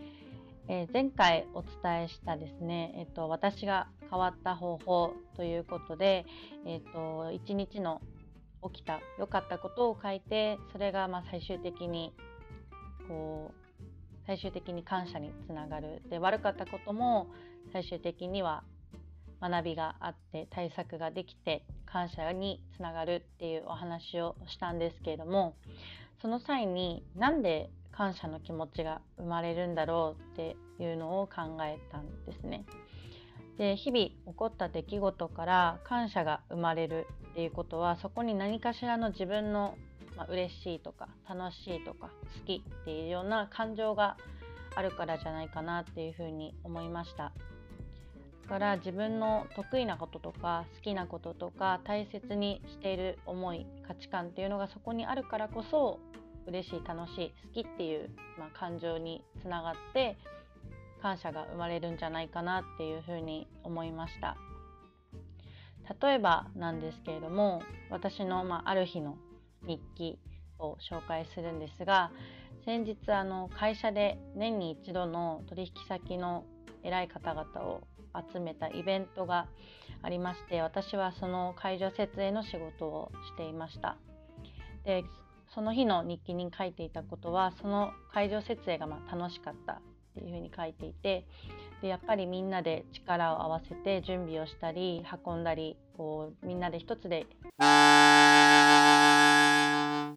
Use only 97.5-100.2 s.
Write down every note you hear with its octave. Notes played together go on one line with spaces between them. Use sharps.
D3 G#5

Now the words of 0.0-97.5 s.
えー、前回お伝えしたですね、えっ、と、私が変わった方法ということで、えっ、と、一日の起きた良かったことを書いて、それがまあ最終的に、こう、最終的に感謝につながる。で、悪かったことも最終的には学びがあって対策ができて感謝につながるっていうお話をしたんですけれどもその際になんで感謝の気持ちが生まれるんだろうっていうのを考えたんですね。で日々起こった出来事から感謝が生まれるっていうことはそこに何かしらの自分の、まあ、嬉しいとか楽しいとか好きっていうような感情があるからじゃないかなっていうふうに思いました。だから自分の得意なこととか好きなこととか大切にしている思い価値観っていうのがそこにあるからこそ嬉しい楽しい好きっていう、まあ、感情につながって感謝が生まれるんじゃないかなっていうふうに思いました。例えばなんですけれども私の、まあ、ある日の日記を紹介するんですが先日あの会社で年に一度の取引先の偉い方々を集めたイベントがありまして私はその会場設営の仕事をしていました。でその日の日記に書いていたことはその会場設営がま楽しかったっていうふうに書いていてでやっぱりみんなで力を合わせて準備をしたり運んだりこうみんなで一つで